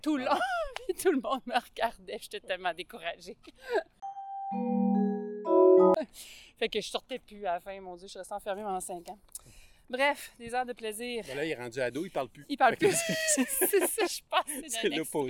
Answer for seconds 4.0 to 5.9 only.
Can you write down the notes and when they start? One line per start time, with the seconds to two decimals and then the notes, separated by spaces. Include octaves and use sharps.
4.02 G5
4.51 G3 A#3 B4 G5
4.95 G#4
5.45 E4 F#4 C#5 D#5 E5 B5
5.77 F#3 E4 C#5 G#5 A5 D#6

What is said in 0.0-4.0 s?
tout le Ouais. long. Puis tout le monde me regardait. J'étais tellement découragée.